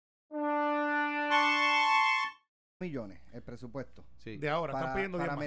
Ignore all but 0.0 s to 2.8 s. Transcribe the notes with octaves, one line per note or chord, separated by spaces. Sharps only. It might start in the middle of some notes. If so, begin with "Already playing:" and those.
D4
A5 C6 C#6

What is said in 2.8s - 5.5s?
millones el presupuesto. Sí. De ahora, para, están pidiendo 10 para más.